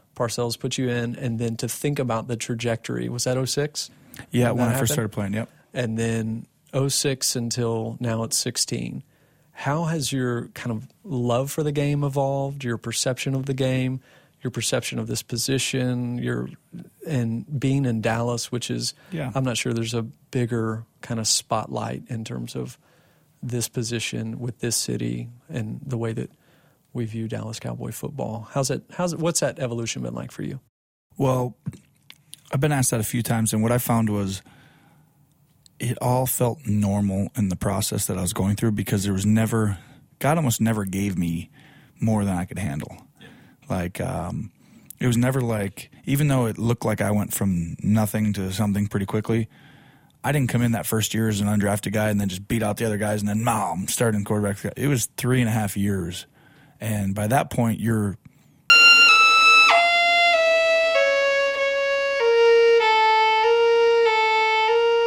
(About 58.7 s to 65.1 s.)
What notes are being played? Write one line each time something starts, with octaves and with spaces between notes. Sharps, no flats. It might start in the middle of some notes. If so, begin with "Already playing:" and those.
Already playing: F6
E6
F5
E5
C#5
C#5
A#4
A4
A#4
A4
A#4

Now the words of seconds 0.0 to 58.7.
Parcells put you in, and then to think about the trajectory. Was that 06? Yeah, when, when I first started playing. Yep. And then 06 until now it's 16. How has your kind of love for the game evolved? Your perception of the game? your perception of this position, your and being in Dallas, which is yeah. I'm not sure there's a bigger kind of spotlight in terms of this position with this city and the way that we view Dallas Cowboy football. How's it? How's it? What's that evolution been like for you? Well, I've been asked that a few times, and what I found was it all felt normal in the process that I was going through because there was never God almost never gave me more than I could handle. Like, um, it was never like, even though it looked like I went from nothing to something pretty quickly, I didn't come in that first year as an undrafted guy and then just beat out the other guys and then, mom, starting quarterback. It was three and a half years. And by that point, you're,